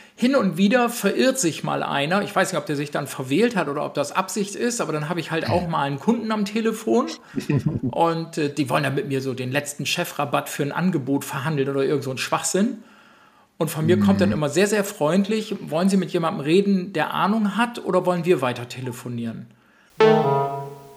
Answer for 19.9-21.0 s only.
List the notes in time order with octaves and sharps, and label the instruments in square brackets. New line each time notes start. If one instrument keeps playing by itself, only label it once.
[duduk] D#3 [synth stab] A3
[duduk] C#3